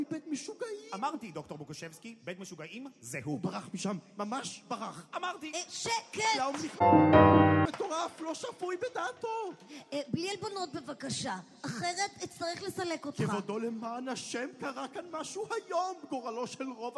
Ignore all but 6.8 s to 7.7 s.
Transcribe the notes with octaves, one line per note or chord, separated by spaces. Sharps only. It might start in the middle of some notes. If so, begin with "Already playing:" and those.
Already playing: G2 F3 F5 A5
D#3
G2 D#5 G5
D#3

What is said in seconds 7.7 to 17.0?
מטורף, לא שפוי בדעתו. אה, בלי עלבונות בבקשה, אחרת אצטרך לסלק אותך. כבודו למען השם קרה כאן משהו היום. גורלו של רוב